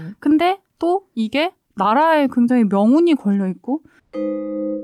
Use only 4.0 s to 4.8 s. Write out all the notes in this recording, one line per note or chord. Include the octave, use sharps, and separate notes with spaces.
G#3 D#4 B4 C5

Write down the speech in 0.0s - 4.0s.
근데 또 이게 나라에 굉장히 명운이 걸려 있고